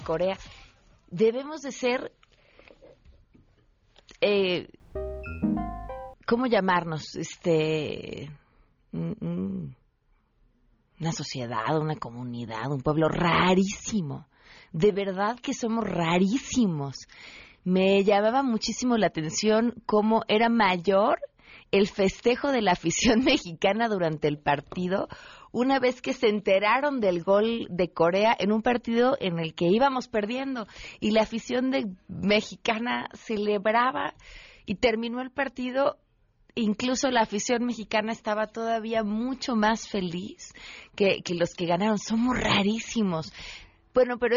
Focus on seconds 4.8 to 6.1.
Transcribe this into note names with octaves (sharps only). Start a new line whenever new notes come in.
C2 G4 D#5
E2 F6 D#7 E7
E3 G3 G#3 A#3 D#4
G#1 F5 F#5 C6 A6
C5 G5 B5